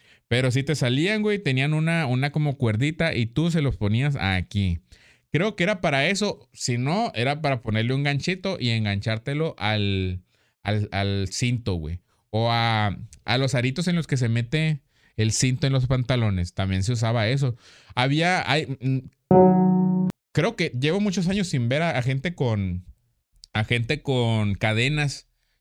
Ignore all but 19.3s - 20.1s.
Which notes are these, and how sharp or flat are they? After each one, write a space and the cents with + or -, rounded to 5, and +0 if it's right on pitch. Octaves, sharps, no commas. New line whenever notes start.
D#3 +0 F#3 -5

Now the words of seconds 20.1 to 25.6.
creo que llevo muchos años sin ver a, gente con, a gente con cadenas